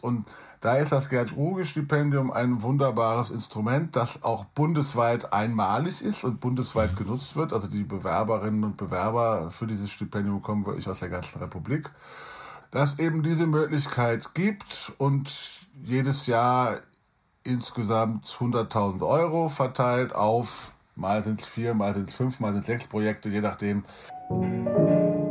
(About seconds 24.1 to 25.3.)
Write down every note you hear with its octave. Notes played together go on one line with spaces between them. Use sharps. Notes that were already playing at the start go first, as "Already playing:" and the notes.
Already playing: F#5
A#2 F#3
D5
D3 F3 G#3 D#5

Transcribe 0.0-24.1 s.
Und da ist das Gerd-Ruge-Stipendium ein wunderbares Instrument, das auch bundesweit einmalig ist und bundesweit mhm. genutzt wird. Also die Bewerberinnen und Bewerber für dieses Stipendium kommen wirklich aus der ganzen Republik dass eben diese Möglichkeit gibt und jedes Jahr insgesamt 100.000 Euro verteilt auf, mal sind es vier, mal sind es fünf, mal sind es sechs Projekte, je nachdem,